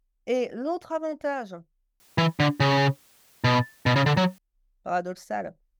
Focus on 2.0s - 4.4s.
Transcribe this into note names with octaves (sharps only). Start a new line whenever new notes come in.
E3
D3
C#3
B2
B2
C#3
D3
F#3